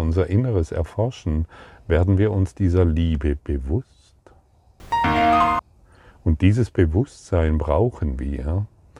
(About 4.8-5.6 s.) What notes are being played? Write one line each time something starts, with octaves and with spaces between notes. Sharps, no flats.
A#5
D#2 D#3
F5
D#6
C6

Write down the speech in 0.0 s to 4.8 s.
unser Inneres erforschen, werden wir uns dieser Liebe bewusst.